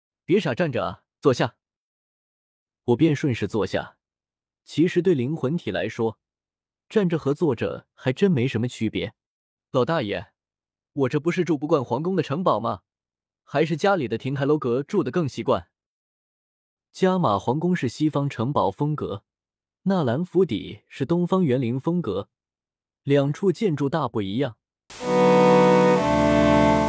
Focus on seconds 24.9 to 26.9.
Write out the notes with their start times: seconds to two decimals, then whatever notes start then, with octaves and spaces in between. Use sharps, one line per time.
25.04 D3 F#3 B3 D#4 F#4
26.01 D2 C3 F3 A3 D4